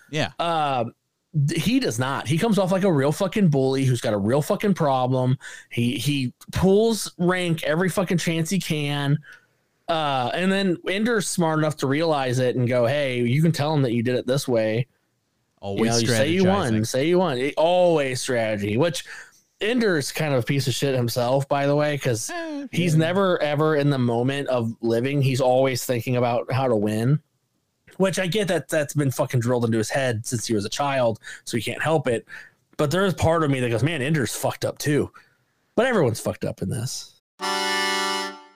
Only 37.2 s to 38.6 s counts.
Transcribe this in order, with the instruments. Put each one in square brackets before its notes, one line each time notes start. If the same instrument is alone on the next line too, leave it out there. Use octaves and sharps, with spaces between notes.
[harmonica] G3 D4 F#4